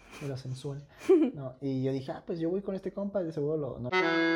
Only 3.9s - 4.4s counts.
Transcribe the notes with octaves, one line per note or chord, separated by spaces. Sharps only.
F#3
E3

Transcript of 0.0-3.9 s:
De lo sensual. No, y yo dije, ah, pues yo voy con este compa, de seguro lo- no